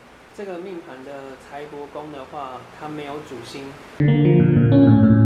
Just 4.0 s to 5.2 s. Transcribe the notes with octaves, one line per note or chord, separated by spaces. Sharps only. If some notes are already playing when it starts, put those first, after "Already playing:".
Already playing: D3
A#3
F3
A#2
A#2
C#4
A2
A2